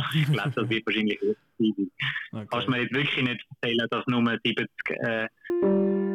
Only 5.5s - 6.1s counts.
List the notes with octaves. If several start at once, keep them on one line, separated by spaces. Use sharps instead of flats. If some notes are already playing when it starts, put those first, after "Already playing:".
Already playing: F4
G3